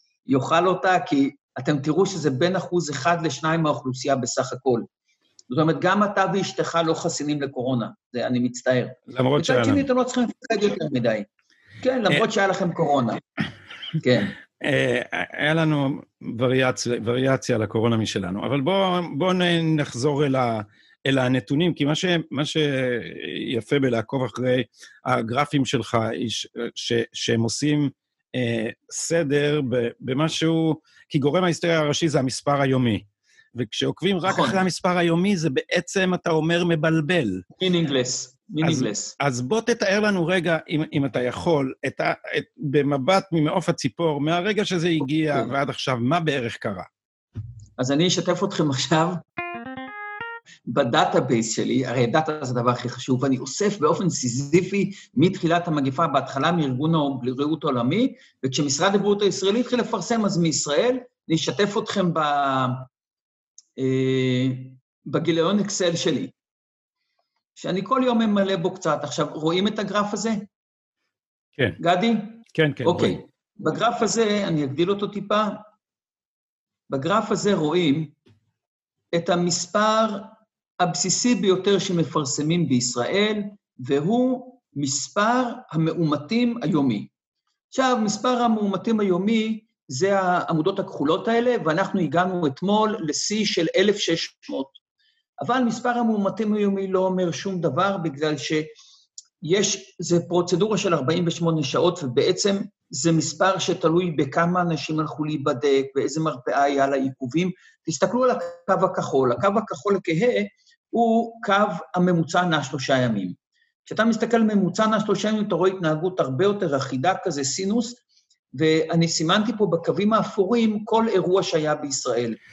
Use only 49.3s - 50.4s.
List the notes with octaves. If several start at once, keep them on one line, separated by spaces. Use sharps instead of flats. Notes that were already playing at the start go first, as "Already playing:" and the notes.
F4
A#3
C4
C4
G#4
A#4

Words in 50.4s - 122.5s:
ב database שלי, הרי דאטה זה הדבר הכי חשוב, ואני אוסף באופן סיזיפי מתחילת המגיפה, בהתחלה מארגון הבריאות העולמי, וכשמשרד הבריאות הישראלי התחיל לפרסם, אז מישראל, אני אשתף אתכם ב, אה, בגיליון אקסל שלי, שאני כל יום ממלא בו קצת. עכשיו, רואים את הגרף הזה? כן. גדי? כן, כן. אוקיי. רואים. בגרף הזה, אני אגדיל אותו טיפה, בגרף הזה רואים את המספר הבסיסי ביותר שמפרסמים בישראל, והוא מספר המאומתים היומי. עכשיו, מספר המאומתים היומי זה העמודות הכחולות האלה, ואנחנו הגענו אתמול לשיא של 1,600. אבל מספר המאומתים היומי לא אומר שום דבר, בגלל שיש, זה פרוצדורה של 48 שעות, ובעצם זה מספר שתלוי בכמה אנשים הלכו להיבדק, באיזה מרפאה היה לה עיכובים. תסתכלו על הקו הכחול. הקו הכחול הכהה הוא קו הממוצע נע שלושה ימים. כשאתה מסתכל על ממוצע נע שלושה ימים, אתה רואה התנהגות הרבה יותר אחידה, כזה סינוס, ואני סימנתי פה בקווים האפורים כל אירוע שהיה בישראל.